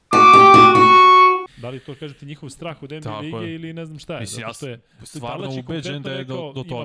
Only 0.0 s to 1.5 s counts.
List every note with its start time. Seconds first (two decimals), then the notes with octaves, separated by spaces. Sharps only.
0.13 F#4 D6
0.33 G4
0.54 F#4
0.74 F#4 C#6